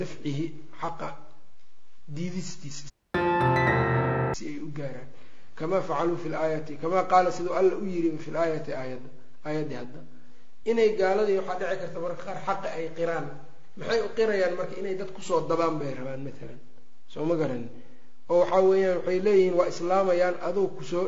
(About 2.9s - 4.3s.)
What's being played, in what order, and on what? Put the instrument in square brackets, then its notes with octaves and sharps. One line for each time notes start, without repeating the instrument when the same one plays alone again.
[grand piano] F3 A6
C3 A6
B6
E1 A#6
C3